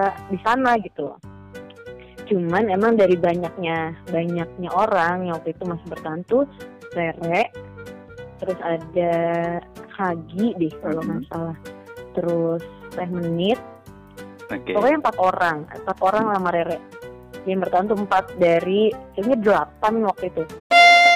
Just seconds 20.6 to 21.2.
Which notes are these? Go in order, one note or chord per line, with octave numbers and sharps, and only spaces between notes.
F5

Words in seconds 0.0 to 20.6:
di sana gitu cuman emang dari banyaknya banyaknya orang yang waktu itu masih bertahan tuh Rere terus ada Hagi deh kalau nggak salah. Terus Teh Menit Oke. pokoknya empat orang empat orang sama Rere. Yang bertahan tuh empat dari kayaknya delapan waktu itu.